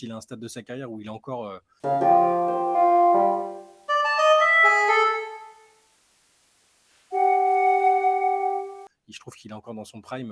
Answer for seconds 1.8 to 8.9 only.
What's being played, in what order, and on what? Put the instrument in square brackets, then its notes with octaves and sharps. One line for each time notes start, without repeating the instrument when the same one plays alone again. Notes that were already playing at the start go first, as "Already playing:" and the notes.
[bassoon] C#3 [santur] F5
[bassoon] F3 [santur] F4 G4
[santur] C5
[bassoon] F4
G3
[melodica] D5
A5
D#5
E5
G#4
A4
[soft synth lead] G4 [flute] F#5